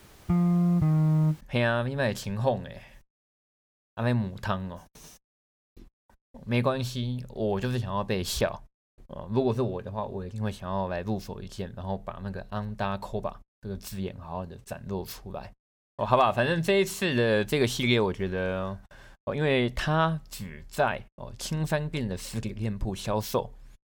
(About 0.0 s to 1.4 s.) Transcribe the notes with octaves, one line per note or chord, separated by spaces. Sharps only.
F3
D#3